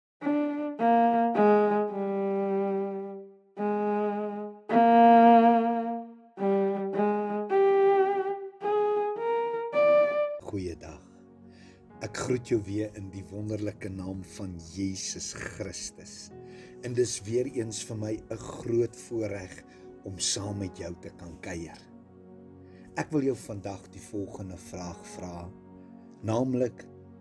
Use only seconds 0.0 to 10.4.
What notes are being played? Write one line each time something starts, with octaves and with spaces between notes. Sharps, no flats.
D4
A#3
G#3
G3
G#3
A#3
G3
G#3
G4
G#4
A#4
D5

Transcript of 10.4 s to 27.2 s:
goeiedag. Ek groet jou weer in die wonderlike naam van Jesus Christus. En dis weer eens vir my 'n groot voorreg om saam met jou te kan kuier. Ek wil jou vandag die volgende vraag vra, naamlik